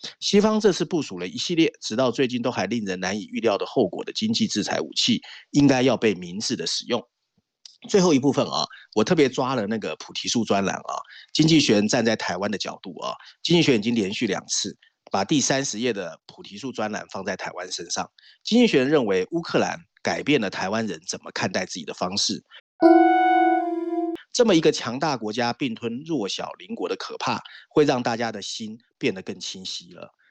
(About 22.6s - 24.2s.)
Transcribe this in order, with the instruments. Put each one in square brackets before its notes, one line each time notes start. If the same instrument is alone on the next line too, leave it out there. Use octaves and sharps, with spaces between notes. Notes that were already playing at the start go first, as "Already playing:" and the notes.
[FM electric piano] E4 F4 F5 [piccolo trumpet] F#5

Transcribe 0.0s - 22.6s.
西方这次部署了一系列，直到最近都还令人难以预料的后果的经济制裁武器，应该要被明智的使用。最后一部分啊，我特别抓了那个菩提树专栏啊，经济学人站在台湾的角度啊，经济学人已经连续两次把第三十页的菩提树专栏放在台湾身上。经济学人认为乌克兰。改变了台湾人怎么看待自己的方式。